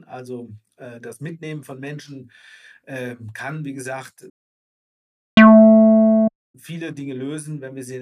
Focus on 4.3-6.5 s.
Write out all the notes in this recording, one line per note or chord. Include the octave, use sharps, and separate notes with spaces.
A3